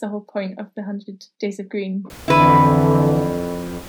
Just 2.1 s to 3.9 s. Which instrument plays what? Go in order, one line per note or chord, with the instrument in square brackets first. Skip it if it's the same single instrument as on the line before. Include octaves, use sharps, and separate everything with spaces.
[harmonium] F2 [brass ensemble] D3 [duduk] E3 [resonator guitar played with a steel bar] E4 B4